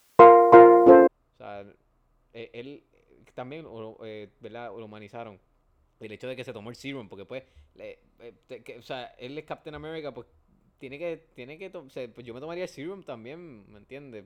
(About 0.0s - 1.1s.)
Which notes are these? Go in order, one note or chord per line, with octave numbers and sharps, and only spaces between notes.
F4 A#4 F5 C6
F4 A#4 F5 C6
C#4 F4 A4 C5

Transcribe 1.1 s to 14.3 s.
O sea, eh, él también, eh, ¿verdad? Lo humanizaron. El hecho de que se tomó el serum, porque pues, le- eh, te- que- o sea, él es Captain America, pues tiene que, tiene que, o pues yo me tomaría el serum también, ¿me entiendes?